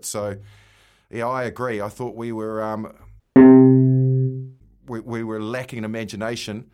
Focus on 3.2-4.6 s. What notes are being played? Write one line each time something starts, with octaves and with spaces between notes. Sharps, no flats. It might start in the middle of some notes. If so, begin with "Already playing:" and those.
C3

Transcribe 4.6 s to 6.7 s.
we, we were lacking imagination.